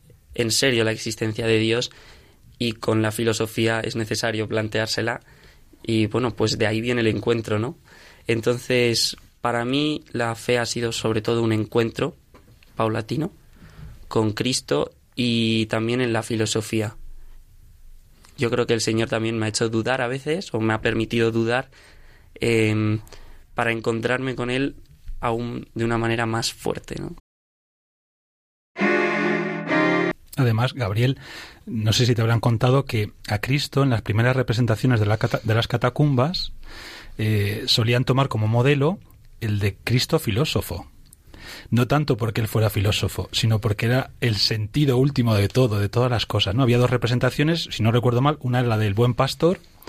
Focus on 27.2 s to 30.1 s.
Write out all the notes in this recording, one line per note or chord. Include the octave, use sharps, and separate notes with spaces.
E3 G#3 D4 F4 F#4
C#3 F3 D#4 F4 G4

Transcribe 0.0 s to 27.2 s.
en serio la existencia de Dios y con la filosofía es necesario planteársela. Y bueno, pues de ahí viene el encuentro, ¿no? Entonces, para mí la fe ha sido sobre todo un encuentro paulatino con Cristo y también en la filosofía yo creo que el Señor también me ha hecho dudar a veces o me ha permitido dudar em, para encontrarme con Él aún de una manera más fuerte.